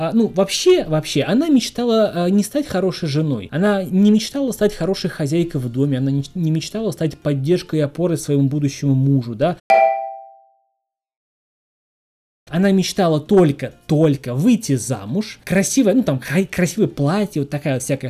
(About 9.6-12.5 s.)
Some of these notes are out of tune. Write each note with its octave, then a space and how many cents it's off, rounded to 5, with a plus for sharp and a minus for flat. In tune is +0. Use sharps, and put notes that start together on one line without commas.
E5 +0 G5 +0